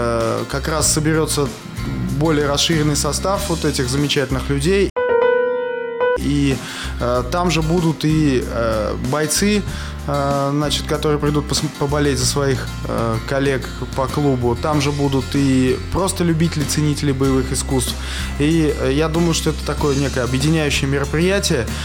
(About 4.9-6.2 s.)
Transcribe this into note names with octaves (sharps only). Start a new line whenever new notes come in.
B4
A#4
B4
B4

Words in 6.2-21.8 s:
И э, там же будут и э, бойцы, э, значит, которые придут поболеть за своих э, коллег по клубу. Там же будут и просто любители, ценители боевых искусств. И э, я думаю, что это такое некое объединяющее мероприятие.